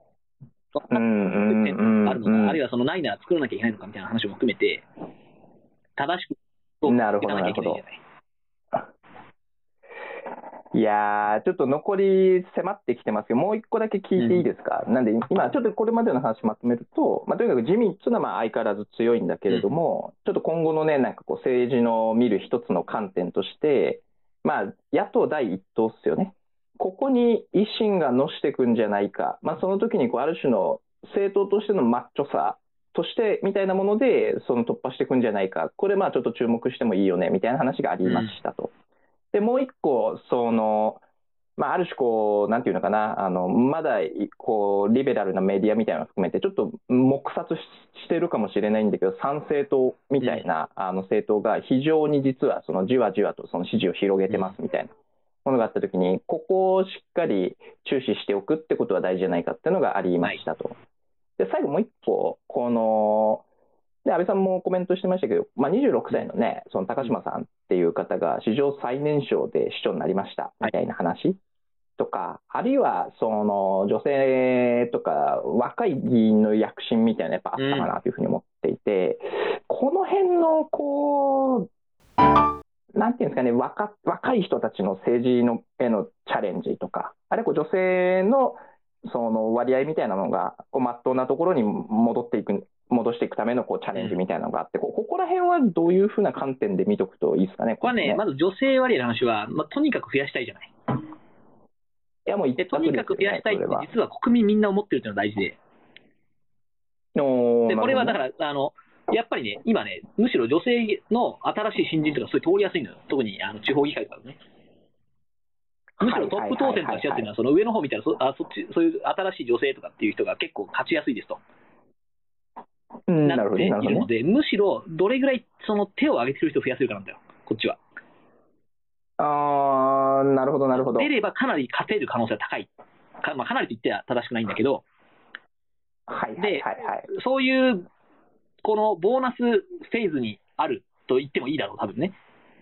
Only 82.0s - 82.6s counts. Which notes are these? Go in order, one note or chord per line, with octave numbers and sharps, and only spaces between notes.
D2 D3 A3 D4 G5 B5
A5 D6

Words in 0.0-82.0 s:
そんなうんうんうんあるのか、あるいはそのないなら作らなきゃいけないのかみたいな話も含めて、正しく、なるほどなきゃいけないい。いやー、ちょっと残り迫ってきてますけど、もう一個だけ聞いていいですか、なんで、今、ちょっとこれまでの話まとめると、まあ、とにかく自民っていうのはまあ相変わらず強いんだけれども、ちょっと今後のね、なんかこう政治の見る一つの観点として、まあ、野党第一党っすよね。ここに維新がのしていくんじゃないか、まあ、その時にこうある種の政党としてのマッチョさとしてみたいなもので、その突破していくんじゃないか、これ、まあちょっと注目してもいいよねみたいな話がありましたと。で、もう一個、その、まあ、ある種こう、なんていうのかな、あの、まだ、こう、リベラルなメディアみたいなのを含めて、ちょっと黙殺ししてるかもしれないんだけど、参政党みたいな、あの政党が非常に実は、そのじわじわとその支持を広げてますみたいなものがあったときに、ここをしっかり注視しておくってことは大事じゃないかっていうのがありましたと。で、最後もう一個、この、で、安倍さんもコメントしてましたけど、まあ、26歳のね、その高島さんっていう方が史上最年少で市長になりましたみたいな話 とか、あるいはその女性とか若い議員の躍進みたいなのやっぱあったかなというふうに思っていて、この辺のこう、